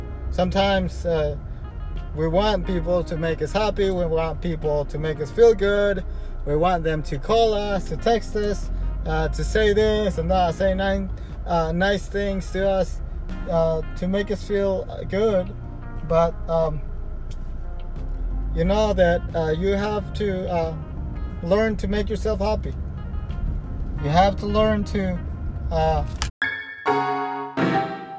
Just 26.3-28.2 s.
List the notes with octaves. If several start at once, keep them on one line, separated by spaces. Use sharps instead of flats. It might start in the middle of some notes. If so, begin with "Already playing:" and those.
G#6 A6 C#7
C#3 G#4 F#5 A#5 C#6
C3 D#3 E3 F#3
G4